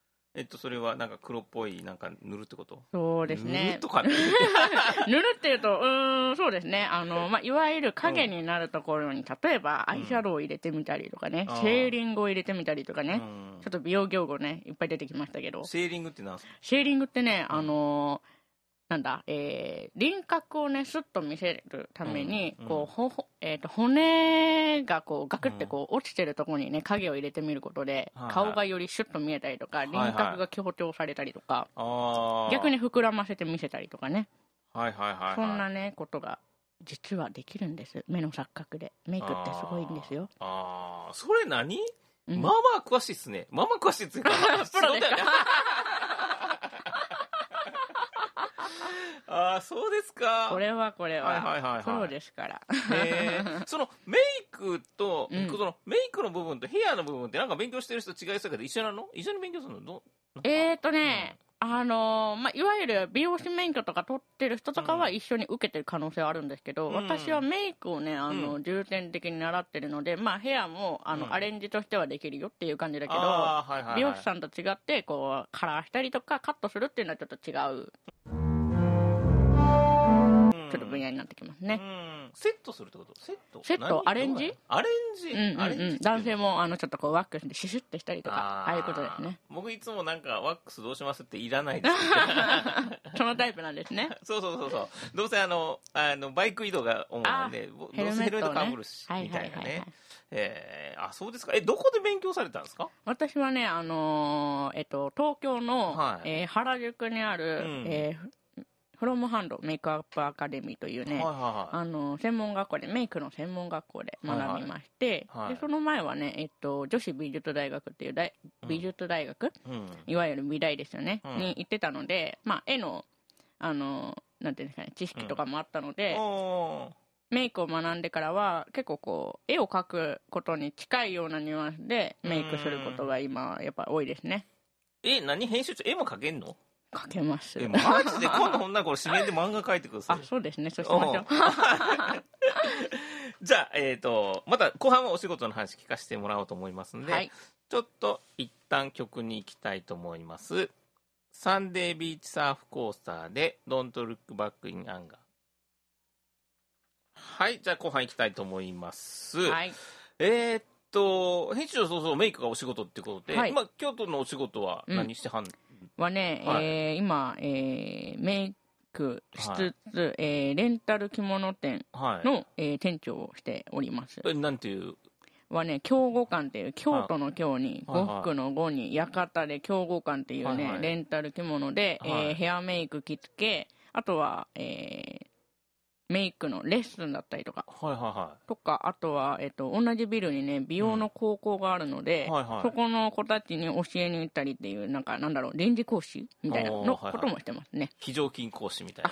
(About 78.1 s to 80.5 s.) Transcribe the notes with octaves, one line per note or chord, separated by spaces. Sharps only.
D#2
G#2 F3
C2 F2
D4
A3 B3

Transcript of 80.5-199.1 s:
ちょっと分野になってきますね。セットするってこと？セット？セット？アレンジ？アレンジ、うんうんうん、男性も、あの、ちょっとこう、ワックスでシュシュってしたりとか、ああいうことですね。僕いつもなんか、ワックスどうしますっていらないです。そのタイプなんですね。そうそうそうそう。どうせあの、あの、バイク移動が主なんで、どうせヘルメットかぶるし、みたいなね。えー、あ、そうですか。え、どこで勉強されたんですか？私はね、あのー、えっと、東京の、はい、えー、原宿にある、うん、えー、フロムハンドメイクアップアカデミーというね、はいはいはい、あの、専門学校で、メイクの専門学校で学びまして、はい。はい、で、その前はね、えっと、女子美術大学っていう大美術大学、うん、いわゆる美大ですよね、うん、に行ってたので、まあ、絵の、あの、なんていうんですかね、知識とかもあったので、うん、メイクを学んでからは、結構こう、絵を描くことに近いようなニュアンスでメイクすることが今、やっぱ多いですね。え、何編集長、絵も描けんの？描けます。え、マジで今度ほんならこれ紙面で漫画描いてください。あ、そうですね。そうしましょう。じゃあ、えっ、ー、と、また後半はお仕事の話聞かせてもらおうと思いますんで、はい、ちょっと一旦曲に行きたいと思います。サンデービーチサーフコースターで、Don't Look Back in Anger。はい、じゃあ後半行きたいと思います。はい。えー、っと、編集長そうそうメイクがお仕事ってことで、はい、まあ、京都のお仕事は何してはん、うん、はね、はい、えー、今、えー、メイクしつつ、はい、えー、レンタル着物店の、はい、えー、店長をしております。なんていうはね、京語館っていう、京都の京に、呉服の呉に、館で京語館っていうね、レンタル着物で、えー、ヘアメイク着付け、あとは、えー、メイクのレッスンだったりとか、はいはいはい、とか、あとは、えっ、と、同じビルにね、美容の高校があるので、うんはいはい、そこの子たちに教えに行ったりっていう、なんか、なんだろう、臨時講師みたいなのこともしてますね。はいはい、非常勤講師みたいな。